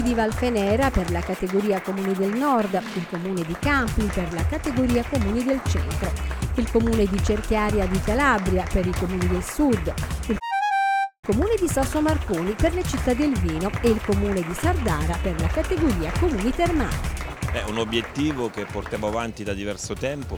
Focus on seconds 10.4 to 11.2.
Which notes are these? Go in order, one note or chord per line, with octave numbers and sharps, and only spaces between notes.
A#5
G5
G#5
G5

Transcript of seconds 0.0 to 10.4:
di Valfenera per la categoria Comuni del Nord, il comune di Campi per la categoria Comuni del Centro, il comune di Cerchiaria di Calabria per i comuni del Sud, il